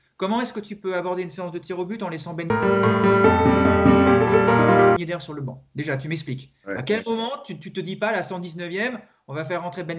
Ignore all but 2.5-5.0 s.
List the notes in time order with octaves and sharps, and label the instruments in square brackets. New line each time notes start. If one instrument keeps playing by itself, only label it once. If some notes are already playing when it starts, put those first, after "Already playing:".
Already playing: [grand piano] A2 A#4
G3
A2
G3
F2 A4
C3 G3
F2
C3 G3
A#2 G4
A4
G3
A4
A#2 A#4
D#4
G3 F4
G4